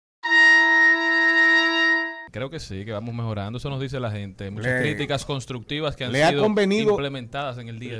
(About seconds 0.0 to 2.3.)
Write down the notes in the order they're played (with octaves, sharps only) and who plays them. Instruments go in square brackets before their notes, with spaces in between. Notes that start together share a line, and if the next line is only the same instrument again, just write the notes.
[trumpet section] E4 A#5